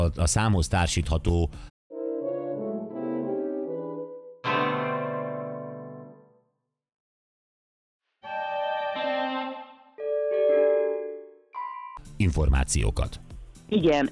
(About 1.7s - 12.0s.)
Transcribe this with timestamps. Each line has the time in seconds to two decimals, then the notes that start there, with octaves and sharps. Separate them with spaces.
1.91 D4 E4 A#4 C5
2.21 C#3 D4 F4 B4 C#5
2.54 A2 F#3 G#3 A3
2.91 C#3 A3 B3 E4 G4 C5
3.24 C4 C#4 D#4 G4
3.66 E3 D4 G#4 B4
4.44 B2 D3 G3 A3 B3 C4
8.24 D5 D#5 G5 A5
8.96 C4
9.98 A4 D5
10.31 G4 A4 D5
10.49 D4 F#4 G4 A4 A#4
10.79 G#6
11.53 B5 C6 D7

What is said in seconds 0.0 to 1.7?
a, a számhoz társítható